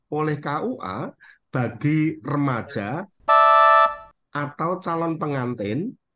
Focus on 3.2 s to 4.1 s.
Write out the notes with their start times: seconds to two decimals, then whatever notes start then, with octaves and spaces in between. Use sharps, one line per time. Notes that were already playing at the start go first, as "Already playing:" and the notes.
3.29 D5 E5 A5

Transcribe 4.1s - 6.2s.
atau calon pengantin